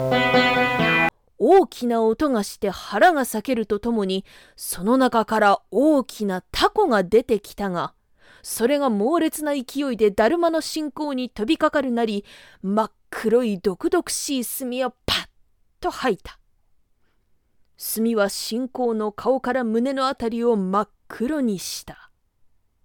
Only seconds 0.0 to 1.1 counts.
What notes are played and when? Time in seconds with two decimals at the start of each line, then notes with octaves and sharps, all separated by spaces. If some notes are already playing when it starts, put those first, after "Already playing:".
Already playing: C3
0.11 B3
0.34 B3
0.56 B3
0.79 E3 A3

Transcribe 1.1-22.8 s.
大きな音がして腹が裂けるとともに、その中から大きなタコが出てきたが、それが猛烈な勢いでだるまの信仰に飛びかかるなり、真っ黒い毒々しい墨をパッと吐いた。墨は信仰の顔から胸のあたりを真っ黒にした。